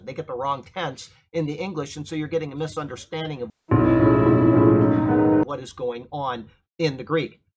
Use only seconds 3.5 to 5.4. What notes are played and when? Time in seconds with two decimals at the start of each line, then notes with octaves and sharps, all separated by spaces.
3.71 B1 E4
3.99 A2 F3 G#3 C#4
4.26 B1
4.53 A2 F3 G#3 C#4
4.79 F#2 D#4
5.06 D#3 G#3 B3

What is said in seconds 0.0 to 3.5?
They get the wrong tense in the English, and so you're getting a misunderstanding of